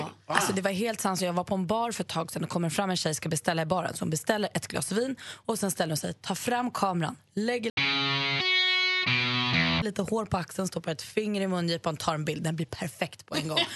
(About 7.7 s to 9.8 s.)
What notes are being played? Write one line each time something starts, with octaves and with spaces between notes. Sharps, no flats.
C#3
F#4
B2
E2